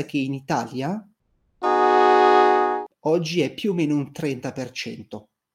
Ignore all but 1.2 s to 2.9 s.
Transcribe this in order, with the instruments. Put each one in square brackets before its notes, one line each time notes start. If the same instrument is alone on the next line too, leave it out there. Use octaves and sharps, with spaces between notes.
[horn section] B3 D#4 F#4 G#4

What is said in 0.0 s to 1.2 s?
che in Italia